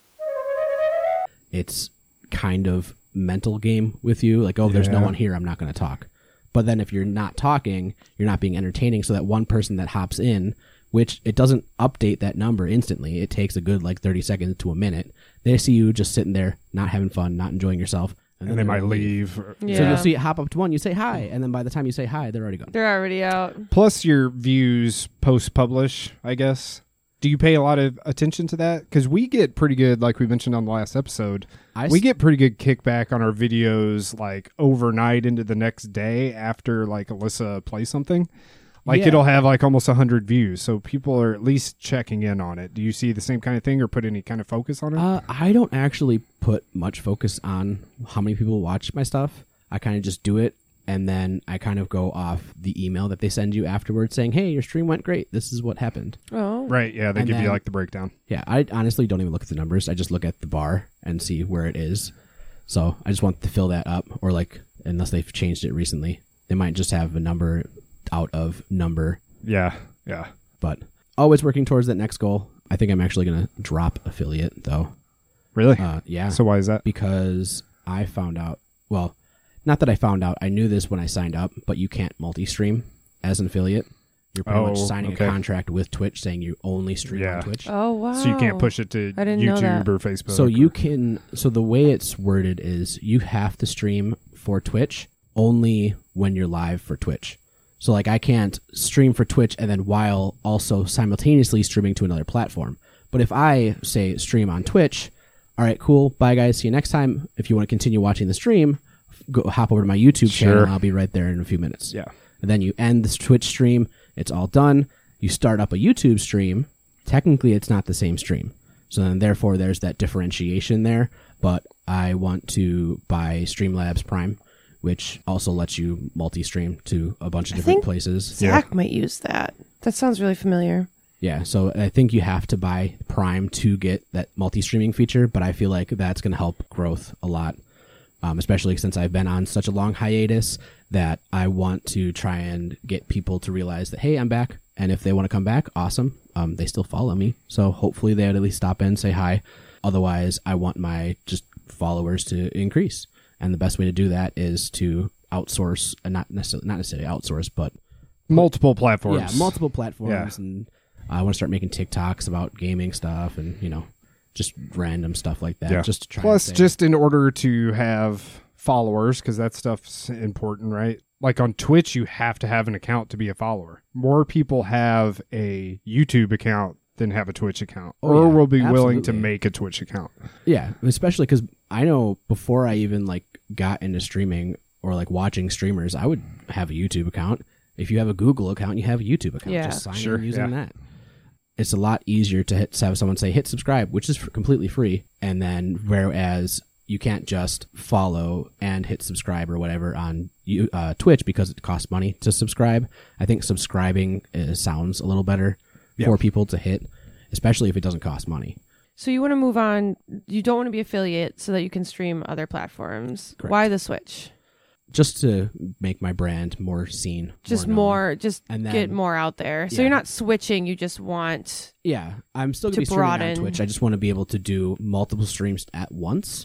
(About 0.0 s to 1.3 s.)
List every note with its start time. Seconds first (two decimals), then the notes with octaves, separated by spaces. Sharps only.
0.19 D#5
0.27 C#5
0.35 C5
0.45 C#5
0.56 D#5
0.67 C#5
0.77 D#5
0.91 E5
1.05 F#5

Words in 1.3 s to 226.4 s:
it's kind of mental game with you. Like, oh, there's no one here. I'm not going to talk. But then if you're not talking, you're not being entertaining. So that one person that hops in, which it doesn't update that number instantly, it takes a good like 30 seconds to a minute. They see you just sitting there, not having fun, not enjoying yourself. And then they might gonna leave. Yeah. So you'll see it hop up to one, you say hi, and then by the time you say hi, they're already gone. They're already out. Plus your views post publish, I guess. Do you pay a lot of attention to that? Because we get pretty good, like we mentioned on the last episode. I we s- get pretty good kickback on our videos, like overnight into the next day after like Alyssa plays something. Like Yeah. it'll have like almost hundred views, so people are at least checking in on it. Do you see the same kind of thing, or put any kind of focus on it? Uh, I don't actually put much focus on how many people watch my stuff. I kind of just do it, and then I kind of go off the email that they send you afterwards saying, "Hey, your stream went great. This is what happened." Oh. right? Yeah, they and give you like the breakdown. Yeah, I honestly don't even look at the numbers. I just look at the bar and see where it is. So I just want to fill that up, or like, unless they've changed it recently, they might just have a number out of number. Yeah, yeah. But always working towards that next goal. I think I'm actually gonna drop affiliate though. Really? Uh, yeah. so why is that? because I found out. Well, not that I found out. I knew this when I signed up, but you can't multi-stream as an affiliate. You're pretty much Oh, signing okay. a contract with Twitch saying you only stream Yeah. on Twitch. Oh wow. So you can't push it to I didn't know YouTube that. or Facebook. So you or- can. So the way it's worded is you have to stream for Twitch only when you're live for Twitch. So like I can't stream for Twitch and then while also simultaneously streaming to another platform. But if I say stream on Twitch, all right, cool. Bye guys. See you next time. If you want to continue watching the stream, go hop over to my YouTube channel. Sure. and I'll be right there in a few minutes. Yeah. And then you end this Twitch stream. It's all done. You start up a YouTube stream. Technically, it's not the same stream. So then, therefore, there's that differentiation there. But I want to buy Streamlabs Prime, which also lets you multi-stream to a bunch of I different think- places. Zach might use that. That sounds really familiar. Yeah, so I think you have to buy Prime to get that multi-streaming feature, but I feel like that's going to help growth a lot, um, especially since I've been on such a long hiatus that I want to try and get people to realize that hey, I'm back, and if they want to come back, awesome. Um, they still follow me, so hopefully they would at least stop in, say hi. Otherwise, I want my just followers to increase, and the best way to do that is to outsource, uh, not necessarily not necessarily outsource, but multiple platforms. yeah, multiple platforms, Yeah. and I want to start making TikToks about gaming stuff and you know just random stuff like that. Yeah. Just to try. Plus, plus, just in order to have followers, because that stuff's important, right? Like on Twitch, you have to have an account to be a follower. More people have a YouTube account than have a Twitch account, Oh, or yeah. will be willing to make a Twitch account. yeah, especially because I know before I even like got into streaming or like watching streamers, I would have a YouTube account. If you have a Google account, you have a YouTube account. Yeah. Just sign Sure, in using yeah. that. It's a lot easier to hit, to have someone say hit subscribe, which is f- completely free, and then whereas you can't just follow and hit subscribe or whatever on you, uh, Twitch because it costs money to subscribe. I think subscribing uh, sounds a little better Yeah. for people to hit, especially if it doesn't cost money. So you want to move on. You don't want to be affiliate so that you can stream other platforms. Correct. Why the switch? Just to make my brand more seen. Just known. more, just And get more out there. So Yeah. you're not switching. You just want, Yeah, I'm still To gonna be streaming on Twitch. I just want to be able to do multiple streams at once.